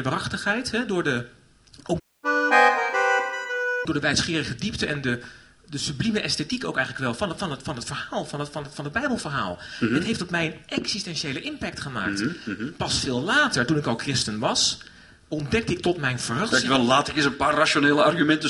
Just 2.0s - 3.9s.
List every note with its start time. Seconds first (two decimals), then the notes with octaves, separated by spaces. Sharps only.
2.25 D4 B4
2.51 B3 C5 D#5 G5 G#5
2.76 A#4
2.93 G4 B4 C5 B5
3.32 B5
3.49 B4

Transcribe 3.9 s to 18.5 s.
door de wijsgerige diepte en de, de sublieme esthetiek ook eigenlijk wel van het, van het, van het verhaal, van het, van het, van het Bijbelverhaal. Het heeft op mij een existentiële impact gemaakt. Pas veel later, toen ik al christen was, ontdekte ik tot mijn verrassing... je van, laat ik eens een paar rationele argumenten